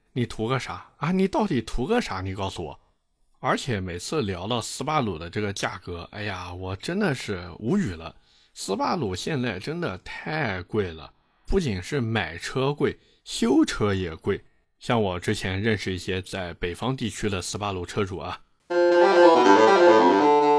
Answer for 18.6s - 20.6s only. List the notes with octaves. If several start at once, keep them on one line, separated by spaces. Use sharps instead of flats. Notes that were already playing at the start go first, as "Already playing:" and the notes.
F3
F3
G3
F3
E3
B2
G2
A2
G3
F3
A2
F2
G2
D3
D3